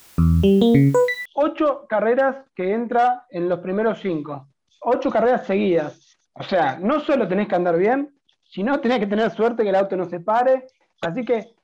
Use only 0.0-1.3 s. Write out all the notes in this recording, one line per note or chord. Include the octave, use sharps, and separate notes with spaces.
E2
G3
A#3
C#3
B4
B6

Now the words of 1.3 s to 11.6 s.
ocho carreras que entra en los primeros cinco, ocho carreras seguidas. O sea, no solo tenés que andar bien, sino tenés que tener suerte que el auto no se pare. Así que